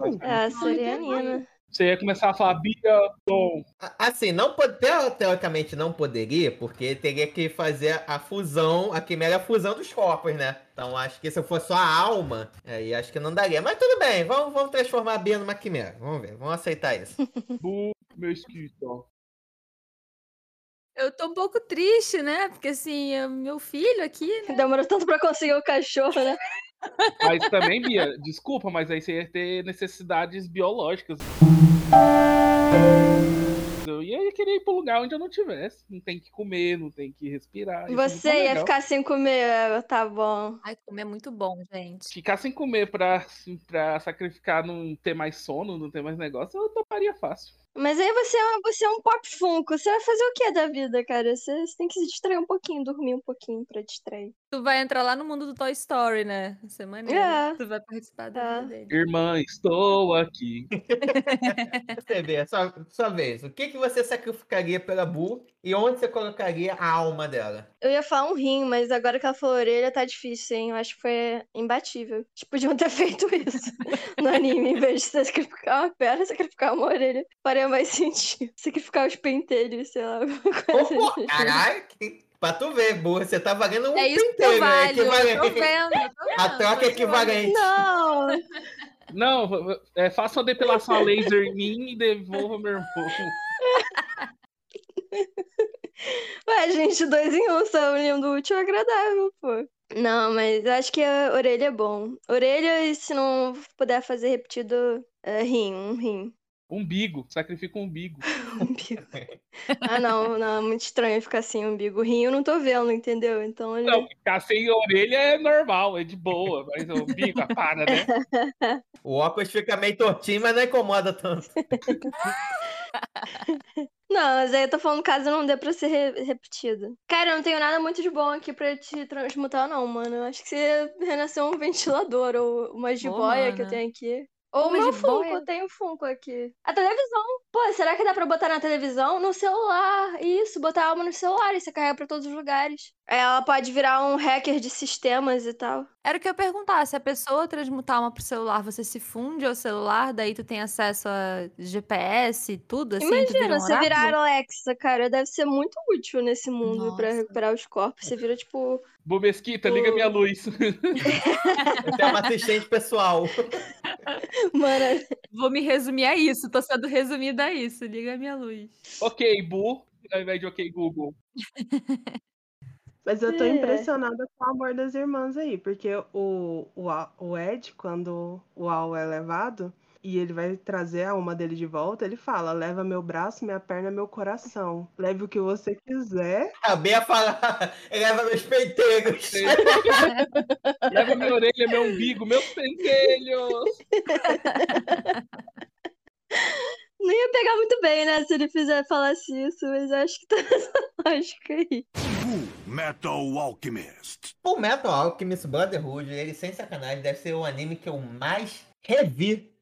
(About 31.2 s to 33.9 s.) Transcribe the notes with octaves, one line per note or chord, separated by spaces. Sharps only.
D#3 E3
D4 E5 G5
E3 F3 C5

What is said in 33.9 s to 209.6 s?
Eu ia querer ir pro lugar onde eu não tivesse. Não tem que comer, não tem que respirar. é Você ia legal. ficar sem comer, tá bom. Ai, comer é muito bom, gente. Ficar sem comer pra sacrificar não ter mais sono, não ter mais negócio, eu toparia fácil. Mas aí você é, você é um pop funko. Você vai fazer o que da vida, cara? Você, você tem que se distrair um pouquinho, dormir um pouquinho pra distrair. Tu vai entrar lá no mundo do Toy Story, né? Vai ser maneiro. É. Tu vai participar da É. vida dele. Irmã, estou aqui. Você vê, sua, sua vez. O que, que você sacrificaria pela Bu e onde você colocaria a alma dela? Eu ia falar um rim, mas agora que ela falou orelha, tá difícil, hein? Eu acho que foi imbatível. Eles podiam ter feito isso no anime, em vez de sacrificar uma perna, sacrificar uma orelha. Faria mais sentido. Sacrificar os pentelhos, sei lá, alguma coisa Oh, assim. caralho, que- pra tu ver, Bu, você tá valendo um É isso que eu né? valho. Eu tô Equivalente. vendo, eu tô vendo. A troca é equivalente. Não! Não, é, faça uma depilação a laser em mim e devolva meu irmão. Ué, gente, dois em um, só unindo útil ao agradável, pô. Não, mas eu acho que a orelha é bom. Orelha, e se não puder fazer repetido, é rim, um rim. Umbigo, sacrifica um umbigo. Umbigo. Ah, não, não, é muito estranho ficar sem umbigo. Rim eu não tô vendo, entendeu? Então ele. Não, ficar sem orelha é normal, é de boa, mas o umbigo, ah, para, né? O óculos fica meio tortinho, mas não incomoda tanto. Não, mas aí eu tô falando caso não dê pra ser re- repetido. Cara, eu não tenho nada muito de bom aqui pra te transmutar, não, mano. Eu acho que você renasceu um ventilador ou uma jiboia que eu tenho aqui. Ou o Uma meu? Funko, eu tenho Funko aqui. A televisão. Pô, será que dá pra botar na televisão? No celular. Isso, botar a alma no celular e você carrega pra todos os lugares. Aí Ela pode virar um hacker de sistemas e tal. Era o que eu ia perguntar, se a pessoa transmutar uma pro celular, você se funde ao celular, daí tu tem acesso a GPS, tudo assim, tu vira Imagina, um você virar? Alexa, cara, deve ser muito útil nesse mundo pra Nossa. recuperar os corpos. Você vira, tipo, Bubesquita, liga minha luz. Eu tenho uma assistente pessoal. mano, Vou me resumir a isso, tô sendo resumida a isso, liga a minha luz. ok, Bu, ao invés de ok, Google. Mas eu tô É. impressionada com o amor das irmãs aí, porque o, o, o Ed, quando o Al é levado e ele vai trazer a alma dele de volta, ele fala: leva meu braço, minha perna, meu coração. Leve o que você quiser. A Bea fala, leva meus peiteiros. Leva minha orelha, meu umbigo, meus pentelhos. não ia pegar muito bem, né, se ele fizer falasse isso, mas acho que tá nessa lógica aí. Full Metal Alchemist. O Metal Alchemist Brotherhood, ele sem sacanagem, deve ser o anime que eu mais revi